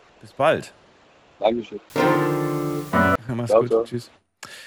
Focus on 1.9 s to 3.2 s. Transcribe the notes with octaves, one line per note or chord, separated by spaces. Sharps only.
D3 D#3 F3 A#4 C5
F#2 B4 D5 E5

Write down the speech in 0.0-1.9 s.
Bis bald. Dankeschön.